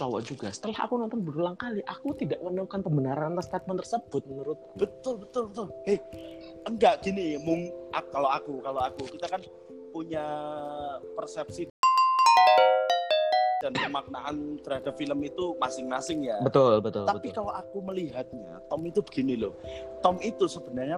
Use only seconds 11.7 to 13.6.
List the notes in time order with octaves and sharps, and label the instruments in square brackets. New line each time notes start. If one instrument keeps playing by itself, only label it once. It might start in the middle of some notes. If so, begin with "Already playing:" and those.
[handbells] C6
C6
C6
A#5
F#5
D#5
C5
F5
D#5
F#5